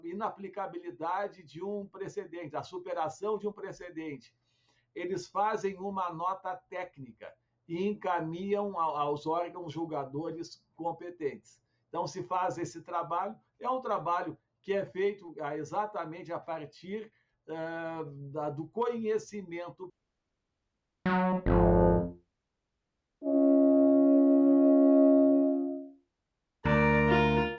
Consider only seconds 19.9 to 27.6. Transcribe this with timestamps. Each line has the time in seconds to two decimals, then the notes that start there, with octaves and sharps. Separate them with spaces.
21.06 F#3
21.46 G#1 F2
23.24 C#4 F4 D#5
26.65 D2 A#4 D5 A#5
27.08 F4